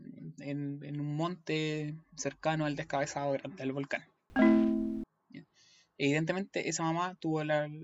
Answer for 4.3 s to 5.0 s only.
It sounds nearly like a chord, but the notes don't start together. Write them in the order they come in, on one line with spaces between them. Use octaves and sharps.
C4 A3 E4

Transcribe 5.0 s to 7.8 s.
¿ya? Evidentemente, esa mamá tuvo la,